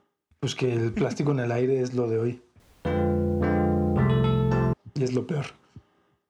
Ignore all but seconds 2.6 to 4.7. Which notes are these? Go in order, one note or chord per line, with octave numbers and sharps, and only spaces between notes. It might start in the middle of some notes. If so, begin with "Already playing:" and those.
F2 D3 G#3 C4 F4 B4
F2 D3 G#3 C4 F4
C2 C3 F3 A3 G#4
A4
A4
C3 F3 A3 A5